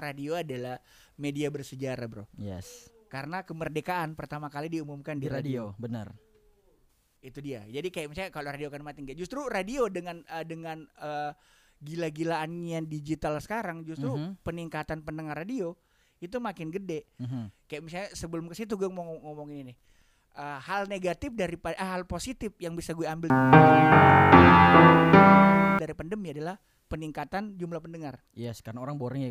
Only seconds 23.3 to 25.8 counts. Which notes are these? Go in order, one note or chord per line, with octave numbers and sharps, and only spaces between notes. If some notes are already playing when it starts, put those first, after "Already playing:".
Already playing: C3
D#3
F#1
F2
E3
G3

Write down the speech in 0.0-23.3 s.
radio adalah media bersejarah bro. Yes. Karena kemerdekaan pertama kali diumumkan di, Di radio, benar. Itu dia. Jadi kayak misalnya kalau radio akan mati enggak. Justru radio dengan eh, dengan eh, gila-gilaannya digital sekarang justru Mhm. peningkatan pendengar radio itu makin gede. Mhm. Kayak misalnya sebelum ke situ gue mau ngom- ngomongin ini. Eh, hal negatif daripada eh, hal positif yang bisa gue ambil